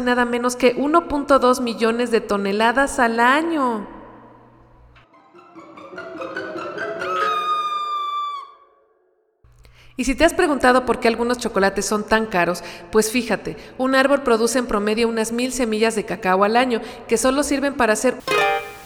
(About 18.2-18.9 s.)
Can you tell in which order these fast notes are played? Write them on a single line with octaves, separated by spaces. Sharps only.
C5 G#4 A#4 D5 G5